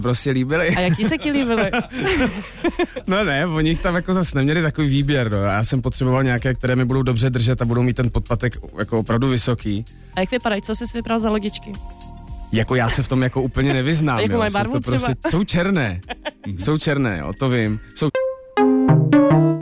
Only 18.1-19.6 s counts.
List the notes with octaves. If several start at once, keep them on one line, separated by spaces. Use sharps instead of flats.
C5
C4 G#4
C3 D#3
D4 C#5
D#3 E4